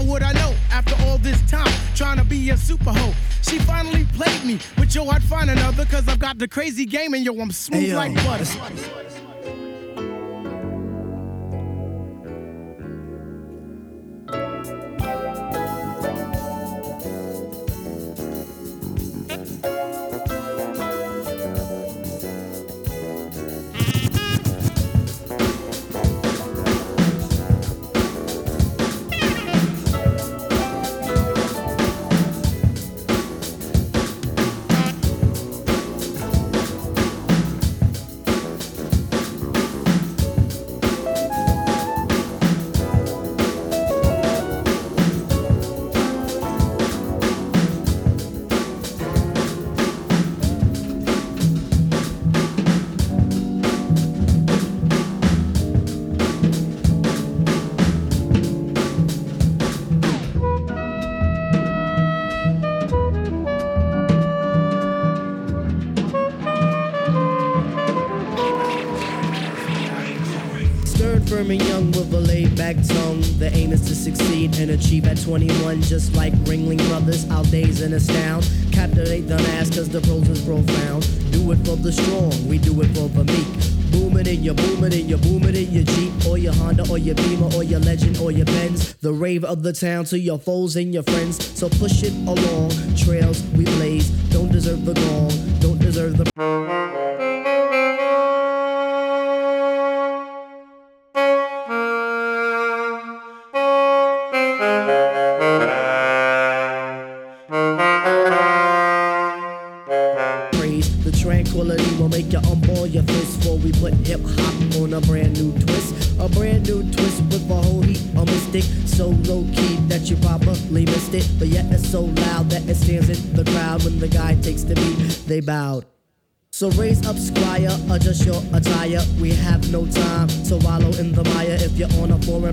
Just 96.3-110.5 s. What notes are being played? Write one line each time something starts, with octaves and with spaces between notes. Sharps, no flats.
D#3
F3
C#3
C4
C#4
C4
C#4
C#4
A#3
C#4
C4
G#3
C#3
C#3
D#3
A#2
C3
D#3
F3
F#3
F#3
F3
C#3
C3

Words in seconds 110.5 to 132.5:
praise. The tranquility will make you unball your fist before we put hip hop on a brand new twist. A brand new twist with a whole heap of mystic. So low key that you probably missed it. But yet it's so loud that it stands in the crowd when the guy takes the beat. They bowed. So raise up, squire, adjust your attire. We have no time to wallow in the mire. If you're on a foreign